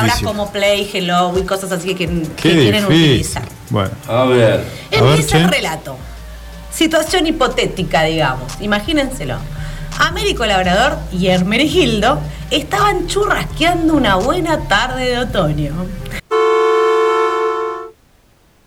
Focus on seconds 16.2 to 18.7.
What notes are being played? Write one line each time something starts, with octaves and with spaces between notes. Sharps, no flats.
F4 F#4 A4